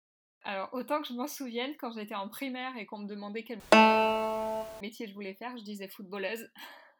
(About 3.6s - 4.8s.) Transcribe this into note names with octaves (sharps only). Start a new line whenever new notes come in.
A3